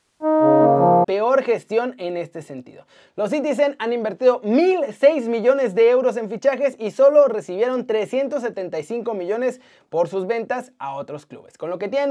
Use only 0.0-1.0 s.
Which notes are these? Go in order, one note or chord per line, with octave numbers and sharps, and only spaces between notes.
D#4
C#3
A#3
F3